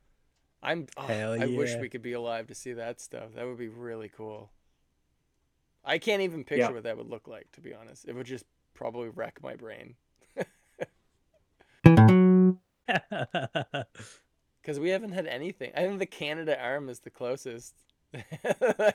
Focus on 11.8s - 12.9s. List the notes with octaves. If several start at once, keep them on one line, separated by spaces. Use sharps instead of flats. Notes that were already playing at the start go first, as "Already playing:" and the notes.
E3
A2
F#3